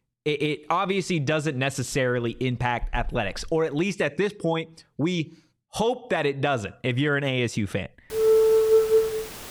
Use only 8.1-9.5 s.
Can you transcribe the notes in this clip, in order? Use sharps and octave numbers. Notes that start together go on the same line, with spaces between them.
A4